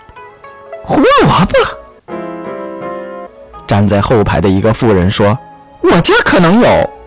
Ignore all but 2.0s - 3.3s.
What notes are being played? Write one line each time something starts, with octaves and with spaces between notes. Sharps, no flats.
F3 G#3 C4 E4
G3 C4 E4
G3 C4 F4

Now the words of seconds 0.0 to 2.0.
胡萝卜，